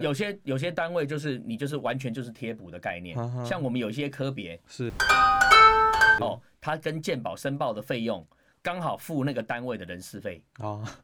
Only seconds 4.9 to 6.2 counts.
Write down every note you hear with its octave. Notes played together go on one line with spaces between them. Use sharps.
G6
C4 D#6 F#6
F#6
A4 E6 G6
A4 F#6
G6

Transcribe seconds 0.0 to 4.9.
有些有些单位就是你就是完全就是贴补的概念，像我们有一些科别是。